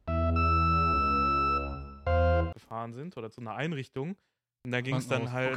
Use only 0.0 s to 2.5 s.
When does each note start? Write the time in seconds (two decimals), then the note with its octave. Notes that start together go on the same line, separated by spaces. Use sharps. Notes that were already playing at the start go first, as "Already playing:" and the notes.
0.08 E2 E5
0.36 E6
0.93 C#2
2.07 E2 C5 F5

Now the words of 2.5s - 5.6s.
gefahren sind oder zu einer Einrichtung. Und da ging es dann halt